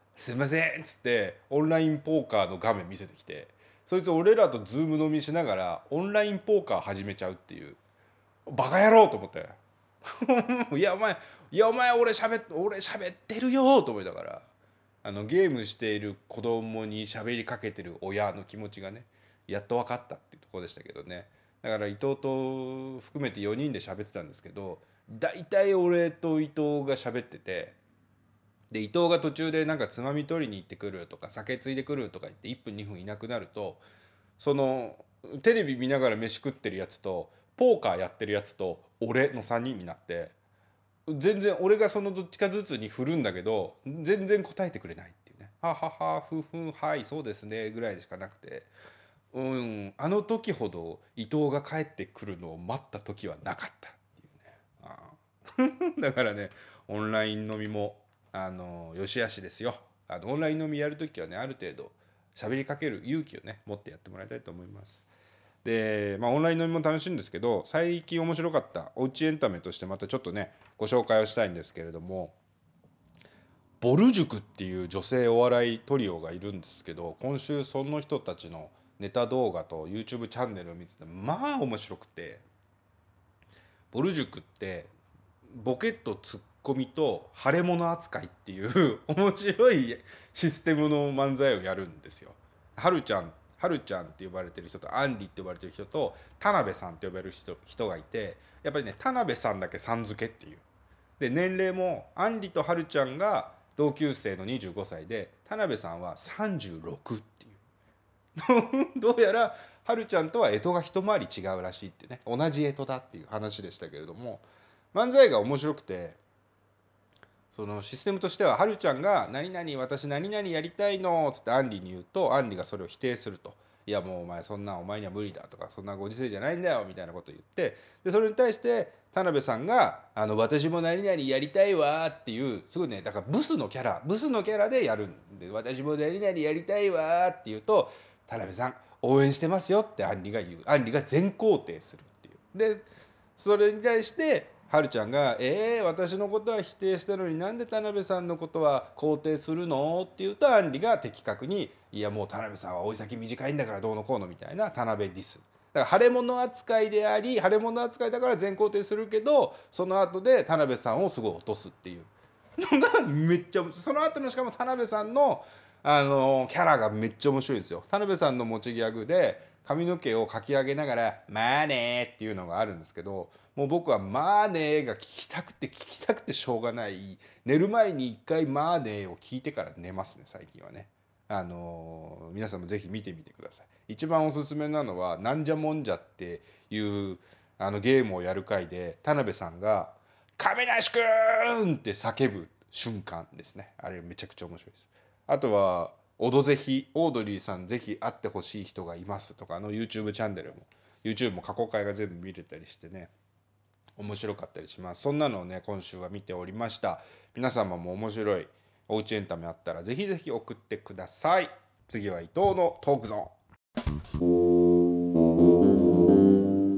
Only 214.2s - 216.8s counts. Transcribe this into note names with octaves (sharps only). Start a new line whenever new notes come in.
F2
E2
F2
G2
F2
F2
G2